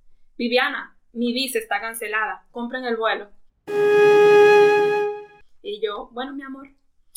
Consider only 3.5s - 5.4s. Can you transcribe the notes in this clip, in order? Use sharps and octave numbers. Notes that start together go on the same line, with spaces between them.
G#4 G#5